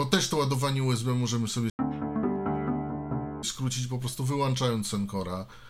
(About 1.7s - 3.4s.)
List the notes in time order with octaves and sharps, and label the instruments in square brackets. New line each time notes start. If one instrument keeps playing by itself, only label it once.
[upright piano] D2 [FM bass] C4
[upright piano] D2
[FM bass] A3
[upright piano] G3 [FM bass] B3
[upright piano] D2
[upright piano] D2 [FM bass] B3
[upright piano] D2
[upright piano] D2 [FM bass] C3